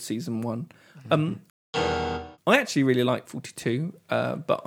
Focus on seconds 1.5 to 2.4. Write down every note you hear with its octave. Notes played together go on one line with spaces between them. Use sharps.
E2 G2 B2 D#3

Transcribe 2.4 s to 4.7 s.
I actually really like 42, uh, but